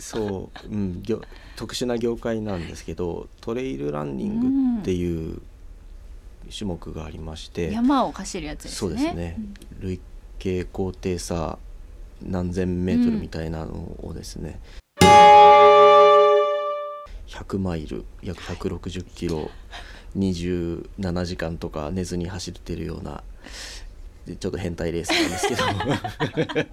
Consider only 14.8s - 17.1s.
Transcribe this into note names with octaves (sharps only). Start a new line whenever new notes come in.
G#4 D5